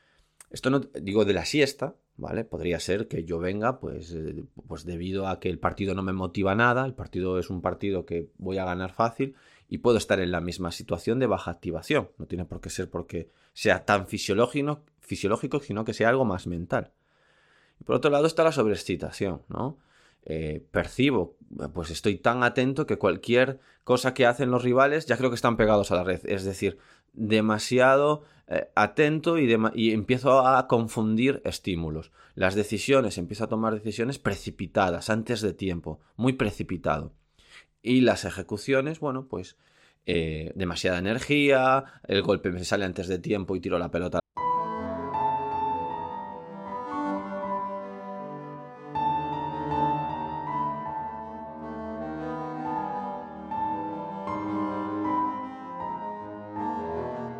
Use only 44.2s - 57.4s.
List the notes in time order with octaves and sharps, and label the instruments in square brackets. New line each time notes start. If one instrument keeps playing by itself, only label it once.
[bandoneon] E3 [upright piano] B5
[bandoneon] A3
F2
C#3
[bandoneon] C#3 [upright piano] A5
[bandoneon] C#3
[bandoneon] F2 [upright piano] A5
[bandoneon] E3
[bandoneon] B3 [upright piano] A#5
[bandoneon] G3
E3
G3
[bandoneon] B3 [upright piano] B5
[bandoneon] D4
[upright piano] C#6
[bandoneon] G3
[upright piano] C6
[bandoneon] G3
[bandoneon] G3 [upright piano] B5
[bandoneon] G3
B3
G3
D3
B3
B3
D3
[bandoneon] D#2 [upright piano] A5
[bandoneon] D3
[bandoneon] D#2 [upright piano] A#5
[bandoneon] D3
[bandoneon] D#2 [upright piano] A5
[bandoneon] D#2
[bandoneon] D#2 [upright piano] A#5
[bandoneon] D3
[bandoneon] A3 [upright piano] B5
[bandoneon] D#3
[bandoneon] D#2 [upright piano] A5
[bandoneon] A3
D#2
D#2
A3
D#2
D#3
B3
D#3
B3
[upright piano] A5
[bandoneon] G3 [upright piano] G#5
[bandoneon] G3
D#2
G3
[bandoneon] G#2 [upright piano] A5
[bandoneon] E3
G3
G3
[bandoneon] G#2 [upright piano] C6
[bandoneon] G3
G#2
G#2
[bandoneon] C4 [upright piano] B5
[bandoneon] C4
C4
F3
[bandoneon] G#3 [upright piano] A#5
[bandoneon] G#3
G#2
G#2
[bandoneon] A#3 [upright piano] A5
[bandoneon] E2
B2
A#3